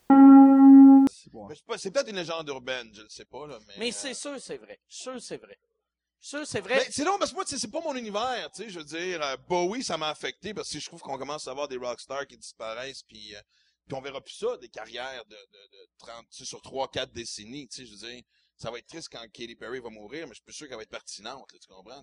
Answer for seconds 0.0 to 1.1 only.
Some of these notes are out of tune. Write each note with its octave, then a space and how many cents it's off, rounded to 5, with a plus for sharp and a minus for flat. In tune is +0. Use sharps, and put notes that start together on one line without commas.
C#4 -30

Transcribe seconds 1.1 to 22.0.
C'est bon. Peut-être une légende urbaine, je le sais pas, là, mais. Mais euh, c'est sûr, c'est vrai. Sûr, c'est vrai. Sûr, c'est vrai. Mais c'est long parce que moi, tu sais, c'est pas mon univers, tu sais, je veux dire, euh, Bowie, ça m'a affecté parce que je trouve qu'on commence à avoir des rockstars qui disparaissent puis, euh, puis on verra plus ça, des carrières de, de, de 30, tu sais, sur 3, 4 décennies, tu sais, je veux dire, ça va être triste quand Katy Perry va mourir, mais je suis plus sûr qu'elle va être pertinente, là, tu comprends?